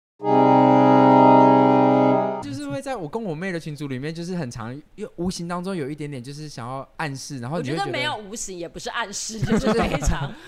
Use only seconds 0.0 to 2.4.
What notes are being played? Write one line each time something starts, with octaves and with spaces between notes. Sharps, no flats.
C3 G3 D#4 G#4